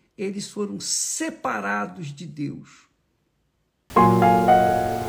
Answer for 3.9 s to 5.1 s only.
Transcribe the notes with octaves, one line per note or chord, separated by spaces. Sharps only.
A#2 F#3 A#3 G#5 C6
F5 G#5
D#5 F#5